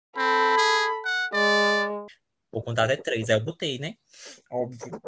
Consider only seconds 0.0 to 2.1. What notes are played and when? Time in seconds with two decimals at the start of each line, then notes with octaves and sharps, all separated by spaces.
0.18 C4 A4 B5
0.57 G#4
1.05 F#5
1.33 G#3 D5